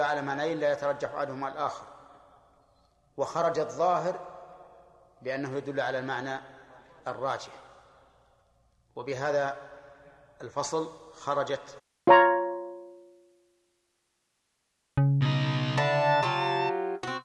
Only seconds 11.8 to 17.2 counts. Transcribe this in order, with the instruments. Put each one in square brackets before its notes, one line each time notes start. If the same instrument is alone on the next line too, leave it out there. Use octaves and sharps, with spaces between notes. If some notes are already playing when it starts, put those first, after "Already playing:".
[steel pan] F4 C#5 A#5
[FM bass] C#3
[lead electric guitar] B2 D#4
[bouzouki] D3 D4 E4 [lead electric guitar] A5
[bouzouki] F#3 F4 G4
C4 F#4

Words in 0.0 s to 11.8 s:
على معنيين لا يترجح أحدهما الآخر. وخرج الظاهر لأنه يدل على المعنى الراجح. وبهذا الفصل خرجت